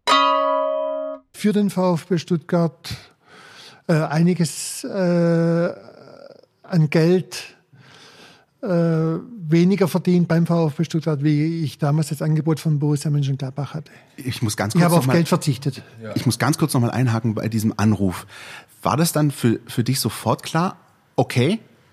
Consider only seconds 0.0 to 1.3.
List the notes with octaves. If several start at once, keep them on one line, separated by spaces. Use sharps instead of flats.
C#4 D#5 B5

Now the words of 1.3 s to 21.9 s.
für den VfB Stuttgart äh, einiges äh, an Geld äh, weniger verdient beim VfB Stuttgart, wie ich damals das Angebot von Borussia Mönchengladbach hatte. Ich muss ganz kurz ich habe auf mal, Geld verzichtet. Ja. Ich muss ganz kurz noch mal einhaken bei diesem Anruf. War das dann für, für dich sofort klar, okay,